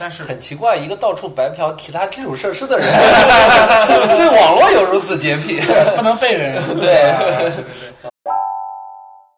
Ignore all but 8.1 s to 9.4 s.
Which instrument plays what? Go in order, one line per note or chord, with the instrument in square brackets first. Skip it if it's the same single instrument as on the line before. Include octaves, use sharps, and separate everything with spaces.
[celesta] D5 F#5 G5 A5 B5 E6